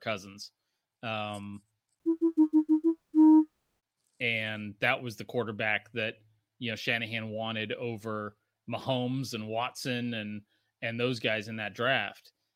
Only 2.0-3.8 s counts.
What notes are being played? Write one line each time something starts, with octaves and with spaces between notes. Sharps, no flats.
E4
E4
D#4
D#4
D#4
E4
D#4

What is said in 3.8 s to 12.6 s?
and that was the quarterback that you know Shanahan wanted over Mahomes and Watson and and those guys in that draft,